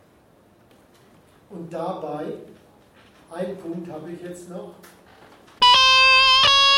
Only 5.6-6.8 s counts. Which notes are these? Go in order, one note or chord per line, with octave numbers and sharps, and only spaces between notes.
B4
C5
D5
C#5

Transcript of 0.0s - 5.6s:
Und dabei, ein Punkt habe ich jetzt noch,